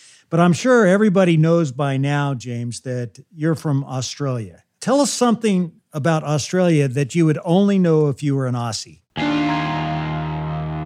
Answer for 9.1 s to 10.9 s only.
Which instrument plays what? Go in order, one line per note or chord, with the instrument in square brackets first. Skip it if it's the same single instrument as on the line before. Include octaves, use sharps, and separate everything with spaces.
[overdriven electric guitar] D#2 F4 [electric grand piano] D4 G#5
[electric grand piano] A#5 C6 G#6